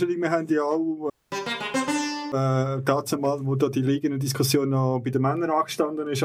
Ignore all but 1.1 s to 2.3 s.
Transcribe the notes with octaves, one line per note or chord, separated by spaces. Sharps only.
G3
A#3
G#3
C4
D4